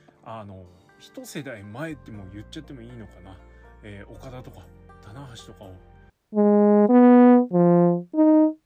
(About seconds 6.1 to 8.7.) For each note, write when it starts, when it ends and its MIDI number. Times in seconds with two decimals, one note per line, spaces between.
6.35 6.85 56
6.89 7.39 59
7.53 7.98 53
8.15 8.46 63